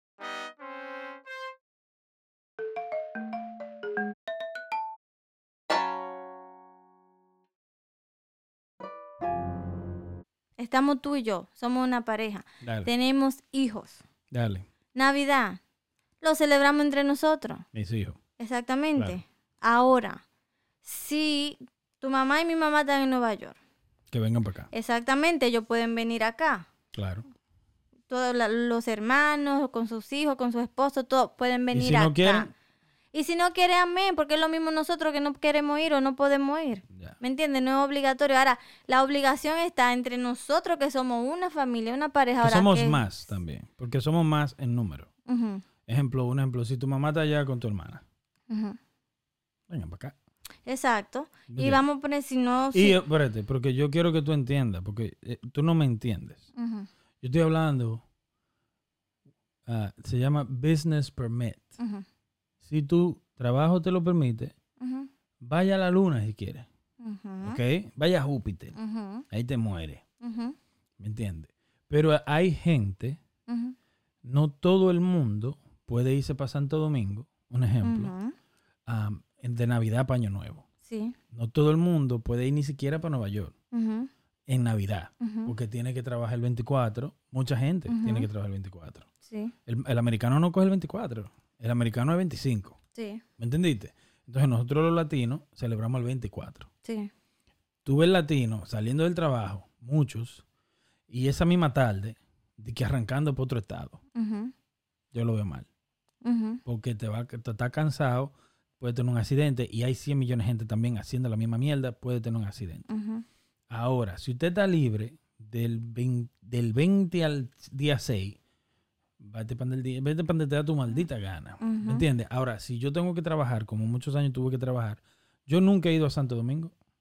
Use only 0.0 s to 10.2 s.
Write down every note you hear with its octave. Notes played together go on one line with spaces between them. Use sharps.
G3 B3 D#4 D#5
C4 C#4 C5
C5
A4
F5
D#5
A3
F5
D5
G#4
G#3
E5
E5
F#6
A5
F#3 C#4 F5 A5 B5
B4 D5
F#1 F2 F4 G4 G#5